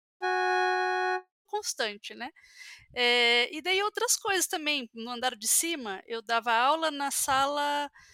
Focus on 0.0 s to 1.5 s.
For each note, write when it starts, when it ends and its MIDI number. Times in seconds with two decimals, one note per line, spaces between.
0.22 1.15 66
0.22 1.15 80